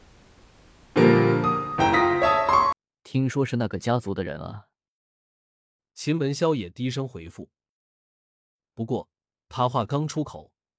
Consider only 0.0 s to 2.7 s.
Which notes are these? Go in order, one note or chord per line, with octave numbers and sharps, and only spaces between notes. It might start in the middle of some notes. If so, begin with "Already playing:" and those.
A#2 D3 F3 G3 A#3
D#6
F#1 E4 G5 A#5
F4 D#6 A#6 B6
C#5 E5 A5 D#6
C6 C#6